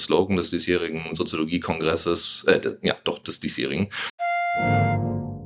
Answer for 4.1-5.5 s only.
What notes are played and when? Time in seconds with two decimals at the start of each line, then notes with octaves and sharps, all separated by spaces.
4.20 F5
4.55 G#1 G2 D3 F3 A#3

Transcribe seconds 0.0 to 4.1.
Slogan des diesjährigen Soziologiekongresses, äh, ja doch des diesjährigen,